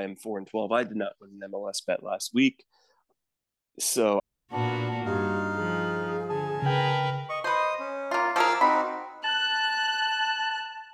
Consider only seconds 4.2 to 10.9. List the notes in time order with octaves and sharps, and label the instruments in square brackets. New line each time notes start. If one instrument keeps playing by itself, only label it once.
[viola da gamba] A#2 A#3 F#4 [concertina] B3 D4
[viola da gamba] G2 [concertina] D#4 F5 [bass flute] G4
[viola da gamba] F3 [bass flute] G#4
[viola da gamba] D3 [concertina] G#5 A5
[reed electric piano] C#3 G5 [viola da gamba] A#4 B4
[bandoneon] D#5 C#6
[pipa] B4 C5 [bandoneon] D#5 D#6
[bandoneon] C#4
[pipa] A#3 F4
[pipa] F3 G#4 A#4 [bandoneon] D6 E6 F6
[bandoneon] C4 D#4 F#4 [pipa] B5
[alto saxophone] A5 [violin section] F#6